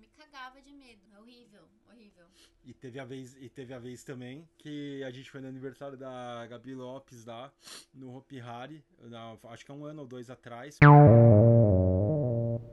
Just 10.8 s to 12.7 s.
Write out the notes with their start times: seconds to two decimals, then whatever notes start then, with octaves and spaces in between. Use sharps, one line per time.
10.82 D3
11.07 G#2
11.11 A#2
11.31 G#2
11.41 A#2
11.63 G#2
11.71 F#2
12.00 G#2
12.09 D#3
12.16 D3
12.23 B2
12.30 A#2